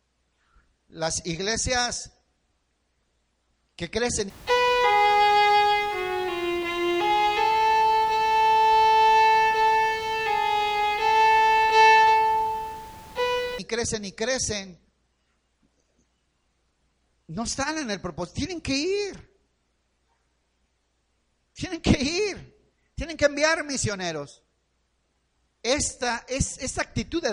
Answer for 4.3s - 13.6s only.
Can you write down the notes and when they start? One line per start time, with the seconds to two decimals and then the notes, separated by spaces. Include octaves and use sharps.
4.47 B4
4.83 G#4
5.92 F#4
6.28 F4
6.64 F4
7.01 G#4
7.37 A4
8.09 A4
9.54 A4
10.26 G#4
10.99 A4
11.71 A4
13.16 B4